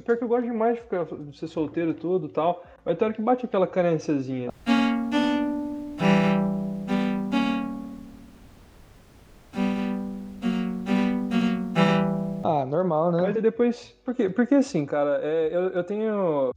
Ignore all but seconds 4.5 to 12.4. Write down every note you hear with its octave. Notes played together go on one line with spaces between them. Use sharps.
A#3 C#4
B3 D4
E3 G3
G3 B3
A#3 C#4
G3 B3
F#3 A#3
G3 B3
F#3 A#3
E3 G3